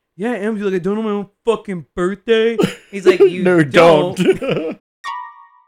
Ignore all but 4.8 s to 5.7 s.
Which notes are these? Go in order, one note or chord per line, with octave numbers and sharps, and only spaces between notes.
A#5 B5 C#6 D6 A#6